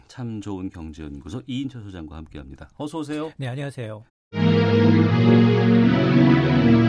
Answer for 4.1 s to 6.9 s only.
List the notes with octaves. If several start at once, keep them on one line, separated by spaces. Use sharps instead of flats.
G#2 E3 A#3 A#4
A#2 F#3 A#3 G#4
D#2 C#3 F#3 B3 E4
A#2 A#3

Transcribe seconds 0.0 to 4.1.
참 좋은 경제연구소 이인철 소장과 함께 합니다. 어서 오세요. 네, 안녕하세요.